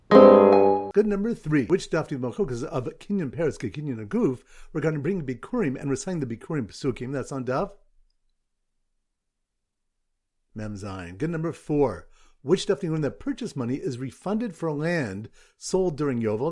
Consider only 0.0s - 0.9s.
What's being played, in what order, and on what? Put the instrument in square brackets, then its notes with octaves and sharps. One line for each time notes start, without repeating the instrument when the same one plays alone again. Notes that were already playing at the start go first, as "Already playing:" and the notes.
[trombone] G2 [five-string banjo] G#3 C4
[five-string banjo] G#5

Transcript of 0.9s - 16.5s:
Good number three. Which Dafti Malchuk is of Kinyan Paris Kinyan Aguf regarding bringing Bikurim and reciting the Bikurim Psukim? That's on Daf. Mem Zayin. Good number four. Which stuff do you learn that purchase money is refunded for land sold during Yovel?